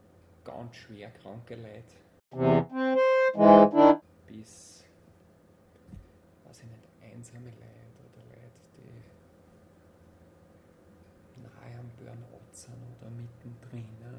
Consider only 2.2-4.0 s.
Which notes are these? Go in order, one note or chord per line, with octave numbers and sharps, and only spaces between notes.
E2 C3
C4
C5
G#2 E3 G#3
D#3 D4 E4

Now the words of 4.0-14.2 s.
bis, weiß ich nicht, einsame Leute oder Leute, die nahe am Burnout sind oder mittendrin